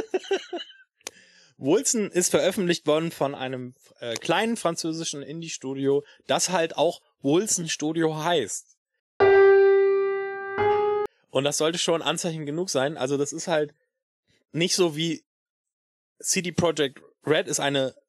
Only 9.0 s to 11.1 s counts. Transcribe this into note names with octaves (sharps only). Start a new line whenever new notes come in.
G4
G#4